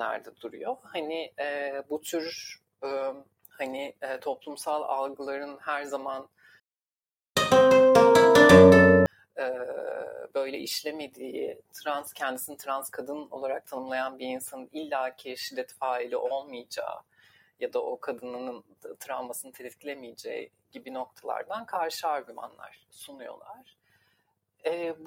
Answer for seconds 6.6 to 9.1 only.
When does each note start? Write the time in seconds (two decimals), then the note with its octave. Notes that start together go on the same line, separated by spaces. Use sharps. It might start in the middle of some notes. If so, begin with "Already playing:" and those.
7.37 D#5
7.51 C4
7.71 C5
7.95 A#3
8.15 E4
8.35 D4
8.49 F#2
8.72 A4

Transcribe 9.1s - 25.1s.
e, böyle işlemediği, trans kendisini trans kadın olarak tanımlayan bir insanın illaki şiddet faili olmayacağı ya da o kadının travmasını tetiklemeyeceği gibi noktalardan karşı argümanlar sunuyorlar. E,